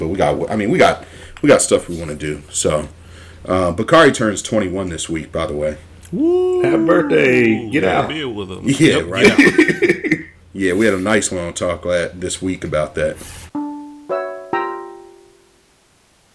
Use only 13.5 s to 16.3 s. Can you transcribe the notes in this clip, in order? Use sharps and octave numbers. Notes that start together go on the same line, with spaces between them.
D4
F#4 B4 C#5 E5 E6
F4 G4 G5 A#5 D#6 E6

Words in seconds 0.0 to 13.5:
But we got I mean we got we got stuff we want to do. So uh, Bakari turns 21 this week, by the way. Woo! Happy birthday. Get Got a out. Deal with him. Yeah, Yep, right. Yeah, we had a nice long talk la- this week about that.